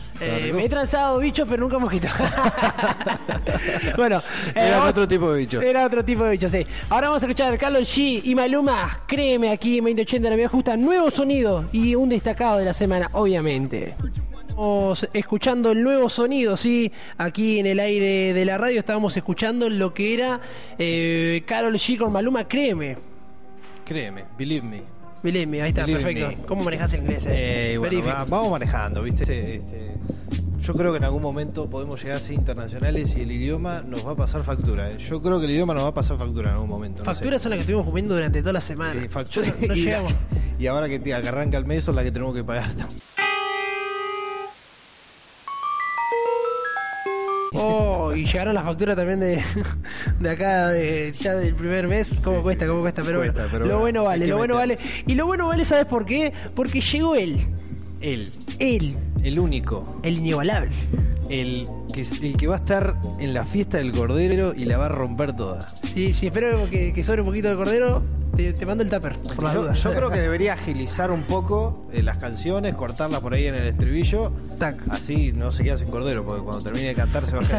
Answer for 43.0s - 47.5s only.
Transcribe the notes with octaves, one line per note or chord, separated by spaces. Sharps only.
G4 G#4
C#6
D6
B6
A#5
A#4
B4
E6
G#6
G5
G5
G4
D6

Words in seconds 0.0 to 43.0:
Eh, me he transado bichos, pero nunca mosquito. bueno, era eh, otro tipo de bicho. Era otro tipo de bicho, sí. Ahora vamos a escuchar a Carlos G y Maluma. Créeme aquí en 2080 la vida justa. Nuevo sonido y un destacado de la semana, obviamente. Estamos escuchando el nuevo sonido, sí, aquí en el aire de la radio estábamos escuchando lo que era eh, Carol G con Maluma, créeme. Créeme, believe me. Believe me, ahí está, perfecto. ¿Cómo manejas el inglés? Eh? eh bueno, vamos manejando, ¿viste? Este, este, yo creo que en algún momento podemos llegar a ser internacionales y el idioma nos va a pasar factura. ¿eh? Yo creo que el idioma nos va a pasar factura en algún momento. Facturas son las que estuvimos comiendo durante toda la semana. y, ahora que, arranca el mes son las que tenemos que pagar también.